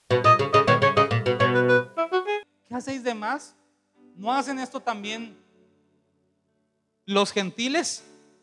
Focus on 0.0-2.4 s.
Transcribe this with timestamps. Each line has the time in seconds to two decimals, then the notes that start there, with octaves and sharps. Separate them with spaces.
0.11 B2
0.24 A#2 D#5
0.39 C#3
0.53 C#3 D#5
0.67 B2 D#3 C#5
0.82 C#3 C#5
0.97 C#3 D#5
1.11 A#2
1.26 B2
1.40 B2 C#5
1.54 B4
1.68 B4
1.98 E4
2.12 F#4
2.27 G#4